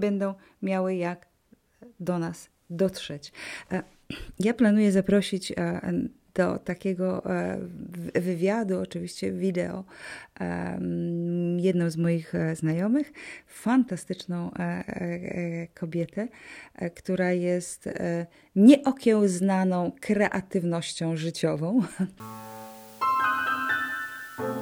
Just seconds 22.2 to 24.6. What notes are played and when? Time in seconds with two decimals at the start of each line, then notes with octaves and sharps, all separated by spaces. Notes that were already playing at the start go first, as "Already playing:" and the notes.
Already playing: A2
23.01 C6 E6
23.20 G6
23.24 D#6 F#6
23.38 F#6
23.46 E6 G6
23.69 F#6 A6
24.38 B2 A3 C4